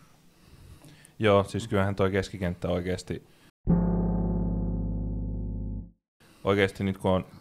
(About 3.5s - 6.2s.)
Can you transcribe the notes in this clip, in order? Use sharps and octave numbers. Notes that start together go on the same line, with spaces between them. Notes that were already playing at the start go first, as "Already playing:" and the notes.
G#1 F3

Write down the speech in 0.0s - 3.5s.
Joo, siis kyllähän toi keskikenttä oikeasti,